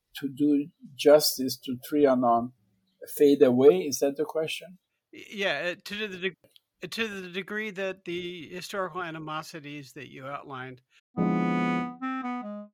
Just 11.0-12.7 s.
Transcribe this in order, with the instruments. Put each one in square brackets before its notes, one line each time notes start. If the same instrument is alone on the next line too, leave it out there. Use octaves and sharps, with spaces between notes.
[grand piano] D3 F3 G#3 C4 E4 [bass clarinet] B3
[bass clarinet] C4
B3
G#3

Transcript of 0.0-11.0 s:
to do justice to Trianon fade away? Is that the question? Yeah, uh, to the to the degree that the historical animosities that you outlined